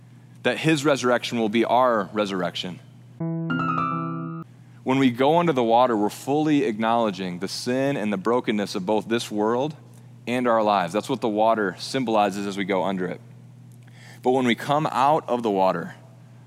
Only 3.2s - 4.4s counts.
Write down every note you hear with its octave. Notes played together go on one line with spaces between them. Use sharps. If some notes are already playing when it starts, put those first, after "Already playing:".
Already playing: E3
C3 F6
E6
D#6
D6 E6
E3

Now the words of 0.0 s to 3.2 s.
that his resurrection will be our resurrection.